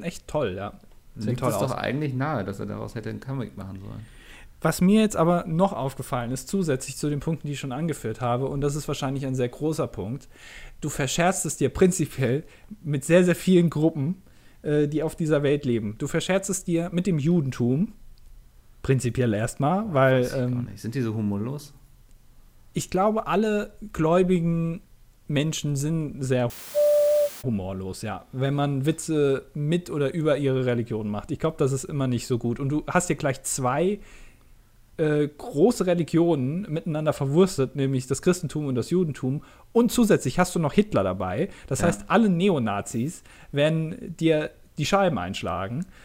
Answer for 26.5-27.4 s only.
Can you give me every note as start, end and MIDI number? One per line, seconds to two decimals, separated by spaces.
26.75 27.25 74